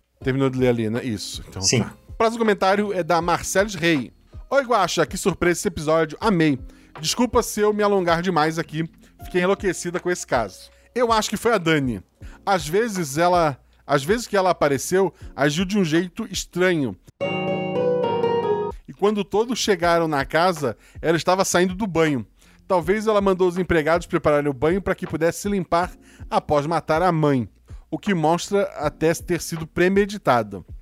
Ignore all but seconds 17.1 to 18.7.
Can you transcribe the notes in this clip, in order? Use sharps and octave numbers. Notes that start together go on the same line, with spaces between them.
G#2 D#3 F#3 C#5
C#5
B4
G#2 D#3 F#3 B3 A#4
A#4
G#4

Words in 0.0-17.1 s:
Terminou de ler ali, né? Isso. Então, Sim. Tá. O próximo comentário é da Marceles Rei. Oi, Guaxa, que surpresa esse episódio. Amei. Desculpa se eu me alongar demais aqui. Fiquei enlouquecida com esse caso. Eu acho que foi a Dani. Às vezes ela. Às vezes que ela apareceu, agiu de um jeito estranho.